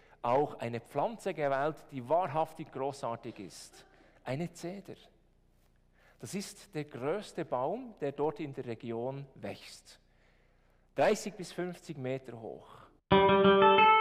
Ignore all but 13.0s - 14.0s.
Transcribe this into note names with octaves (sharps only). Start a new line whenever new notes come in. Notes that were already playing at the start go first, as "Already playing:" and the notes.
G3
G3
G3
A4
A4